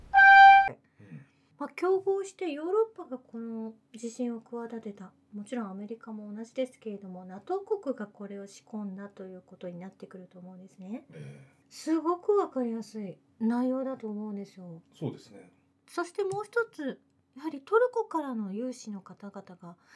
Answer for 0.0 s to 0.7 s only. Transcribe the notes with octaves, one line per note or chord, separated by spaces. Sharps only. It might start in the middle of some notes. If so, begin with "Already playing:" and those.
G5